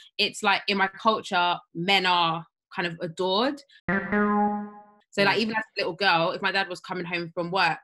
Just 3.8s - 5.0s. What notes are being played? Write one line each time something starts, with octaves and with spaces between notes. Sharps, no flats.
F3
G3
G#3